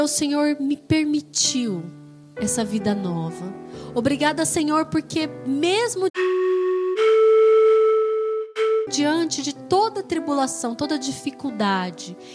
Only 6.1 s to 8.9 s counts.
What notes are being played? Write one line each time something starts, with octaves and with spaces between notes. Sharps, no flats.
F#4
A4
A4